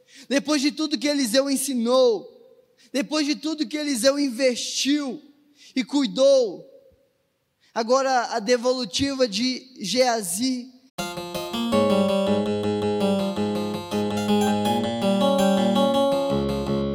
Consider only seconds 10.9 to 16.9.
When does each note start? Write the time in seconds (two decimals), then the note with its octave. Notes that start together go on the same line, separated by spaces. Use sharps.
10.99 F3 F5
11.17 F3
11.35 F3 D#5
11.54 A#3
11.72 G#2 C#5
11.90 G3
12.09 G3
12.27 G#2
12.46 G#2
12.64 G#2
12.82 G#2
13.01 G3
13.19 F3
13.37 G#2
13.55 F3
13.74 F3
13.92 G#2 D#5
14.11 G#2
14.17 F5
14.28 G#3
14.41 G5
14.47 G#2
14.65 A#2 G#5
14.84 A#2
15.02 G3
15.21 C#4
15.39 G3 G5
15.57 A#2
15.76 C#4
15.94 C#4
16.12 F3
16.30 C#2
16.49 F3
16.67 C#2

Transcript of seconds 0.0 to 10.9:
depois de tudo que Eliseu ensinou, depois de tudo que Eliseu investiu e cuidou, agora a devolutiva de Geazi